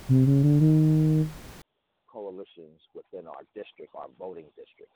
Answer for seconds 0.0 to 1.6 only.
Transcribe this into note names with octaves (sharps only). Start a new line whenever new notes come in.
C3
C#3
D3
D#3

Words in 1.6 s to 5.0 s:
coalitions within our district, our voting district.